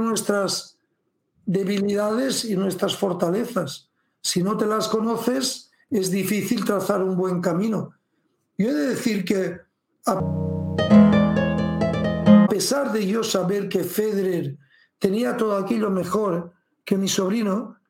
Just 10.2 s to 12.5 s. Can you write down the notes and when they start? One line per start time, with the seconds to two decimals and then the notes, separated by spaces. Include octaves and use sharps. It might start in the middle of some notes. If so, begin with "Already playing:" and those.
Already playing: F#2 D#3
10.78 D#5
10.90 E2 B2 G#3 E5
11.12 D5
11.36 C#5
11.58 D5
11.81 E5
11.93 D5
12.04 D#5
12.26 F3 G#3 D#5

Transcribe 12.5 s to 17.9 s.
pesar de yo saber que Federer tenía todo aquello mejor que mi sobrino,